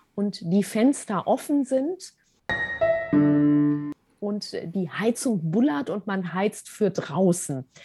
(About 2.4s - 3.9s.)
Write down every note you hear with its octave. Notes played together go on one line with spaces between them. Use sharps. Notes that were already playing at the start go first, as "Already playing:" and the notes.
A#6
E5
D3